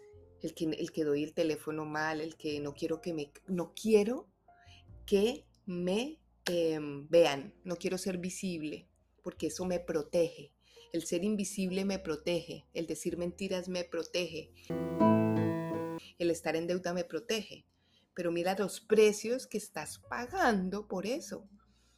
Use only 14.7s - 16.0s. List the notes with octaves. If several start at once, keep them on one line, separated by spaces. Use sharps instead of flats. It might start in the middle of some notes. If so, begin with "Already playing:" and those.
Already playing: F2 E3
A2 E4
E3
E3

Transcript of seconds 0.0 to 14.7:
el que, el que doy el teléfono mal, el que no quiero que me, no quiero que me em, vean, no quiero ser visible, porque eso me protege. El ser invisible me protege, el decir mentiras me protege,